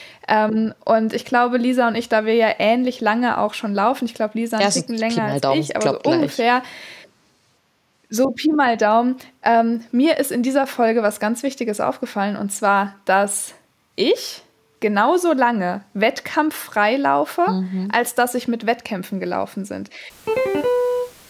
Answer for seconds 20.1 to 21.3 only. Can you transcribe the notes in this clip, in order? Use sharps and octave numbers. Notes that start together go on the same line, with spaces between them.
A4
C5
G4
D4
B4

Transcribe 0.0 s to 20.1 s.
Ähm, und ich glaube, Lisa und ich, da wir ja ähnlich lange auch schon laufen, ich glaube, Lisa ein bisschen länger als Daumen, ich, aber so ungefähr, so Pi mal Daumen, ähm, mir ist in dieser Folge was ganz Wichtiges aufgefallen, und zwar, dass ich genauso lange wettkampffrei laufe, mhm. als dass ich mit Wettkämpfen gelaufen sind,